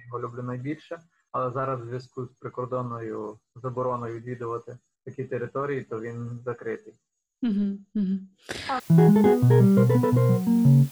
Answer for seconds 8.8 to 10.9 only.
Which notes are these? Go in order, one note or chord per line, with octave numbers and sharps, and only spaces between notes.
E3
F#4 G#4
G#3
A4
B3 F#4 G#4
B2
G#4 A#4
G3
B2 A#4 C5
A4 B4
B3
A4 B4
B2 A#4 C5
F#3
A#3
C#3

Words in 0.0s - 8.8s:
його люблю найбільше. але зараз в зв'язку з прикордонною забороною відвідувати такі території, то він закритий. А